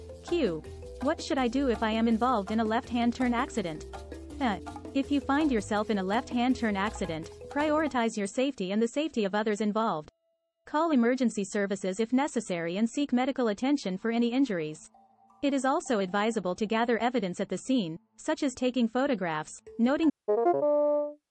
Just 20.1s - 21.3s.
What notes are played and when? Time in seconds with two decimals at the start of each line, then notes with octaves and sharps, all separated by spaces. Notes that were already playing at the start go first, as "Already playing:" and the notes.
20.29 G#3
20.37 A#3
20.45 F4
20.53 C#3
20.62 D4